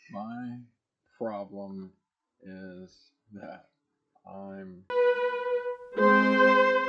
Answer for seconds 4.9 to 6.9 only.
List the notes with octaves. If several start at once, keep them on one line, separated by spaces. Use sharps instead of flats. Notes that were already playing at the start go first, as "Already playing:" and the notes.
Already playing: B4
G#3 C4 C5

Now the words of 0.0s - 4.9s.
My problem is that I'm